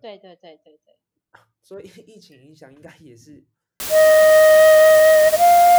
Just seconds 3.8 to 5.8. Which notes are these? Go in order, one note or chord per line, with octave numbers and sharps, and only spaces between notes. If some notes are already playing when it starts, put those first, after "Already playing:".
D#5
D#5
F5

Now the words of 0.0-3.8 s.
对对对对对，所以疫情影响应该也是